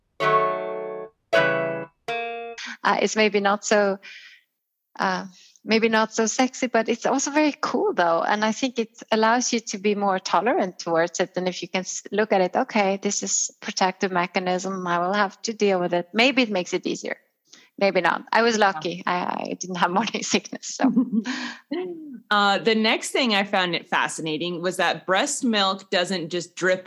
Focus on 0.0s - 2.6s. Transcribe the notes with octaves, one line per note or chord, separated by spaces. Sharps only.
D#3 F#3 A3 C#5
C#3 E3 G3 B4 C#5 E5
A#3